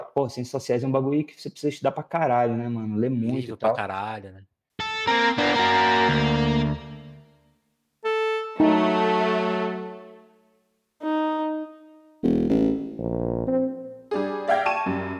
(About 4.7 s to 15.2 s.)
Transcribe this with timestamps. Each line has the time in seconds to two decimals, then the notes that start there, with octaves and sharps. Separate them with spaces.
4.80 A4
5.07 A#3 C4 A#4
5.38 A#3 B3 D4
5.56 F#4 A#4
6.09 D2
8.05 A4
8.60 F#3 A3 D#4
11.02 D#4
12.23 E1
12.49 A1
12.98 A#1
13.47 C4
14.11 G3 D4 G#4
14.48 D5 E5 F5 G5 G#6 A#6
14.66 A5 C#6 D#7 E7
14.86 F#2 G3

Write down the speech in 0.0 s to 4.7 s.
Pô, ciências sociais é um bagulho que você precisa estudar pra caralho, né, mano? Ler muito Livro pra caralho, né?